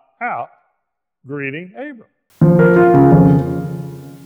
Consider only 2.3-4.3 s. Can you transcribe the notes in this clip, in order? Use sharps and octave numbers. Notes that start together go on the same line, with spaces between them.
F3
A#4
F4
C#3
F2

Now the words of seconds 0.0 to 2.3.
out greeting Abram,